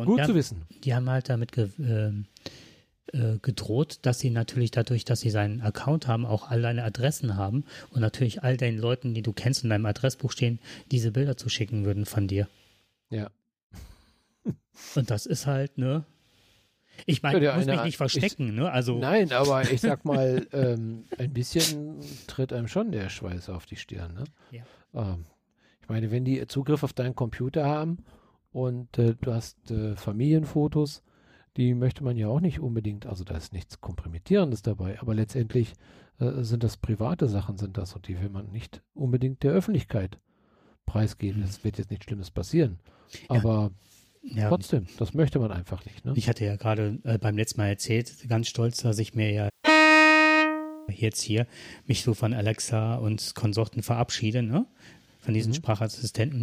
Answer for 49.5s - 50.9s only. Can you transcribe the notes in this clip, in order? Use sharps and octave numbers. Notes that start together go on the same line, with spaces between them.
D#4